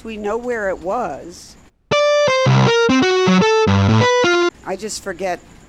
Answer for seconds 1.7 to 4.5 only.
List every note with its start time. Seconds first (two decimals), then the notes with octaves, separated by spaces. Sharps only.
1.92 D5
2.28 C5
2.46 C2
2.67 A#4
2.90 C4
3.02 F#4
3.27 F#3
3.42 A4
3.67 G2
3.89 A2
4.01 B4
4.24 F4